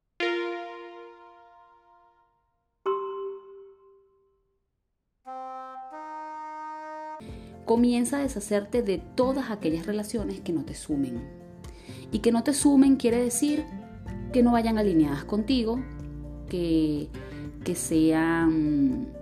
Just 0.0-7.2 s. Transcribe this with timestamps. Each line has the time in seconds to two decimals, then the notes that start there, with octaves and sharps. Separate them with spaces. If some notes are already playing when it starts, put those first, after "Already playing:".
0.20 F4 A#4
2.86 G4 A#5 C6 E6
5.26 C4
5.92 D#4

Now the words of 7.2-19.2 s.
comienza a deshacerte de todas aquellas relaciones que no te sumen. Y que no te sumen quiere decir que no vayan alineadas contigo, que, que sean